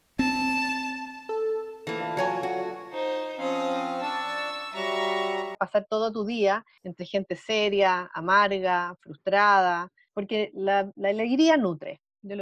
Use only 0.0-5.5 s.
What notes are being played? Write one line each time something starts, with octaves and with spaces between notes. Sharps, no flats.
C4 A5
A4
E3 F3 A3 A#3 G5
D4 F4 A4
F#3 C#5 G#5
F#4
D#4 C5
F3 C4 C#4 F5 D#6
D4 A5 C#6 E6
F#3 G3 E5 A#5 C#6